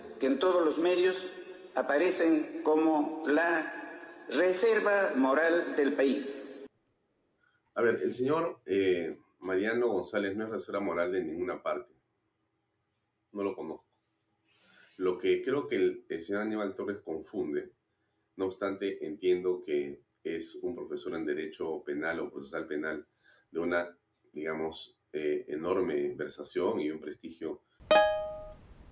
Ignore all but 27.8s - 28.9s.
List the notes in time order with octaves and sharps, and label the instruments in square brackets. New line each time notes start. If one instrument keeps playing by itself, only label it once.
[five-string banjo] D#5 G#5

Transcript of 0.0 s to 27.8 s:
que en todos los medios aparecen como la reserva moral del país. A ver, el señor eh, Mariano González no es reserva moral de ninguna parte. No lo conozco. Lo que creo que el, señor Aníbal Torres confunde, no obstante, entiendo que es un profesor en Derecho Penal o Procesal Penal de una, digamos, eh, enorme versación y un prestigio,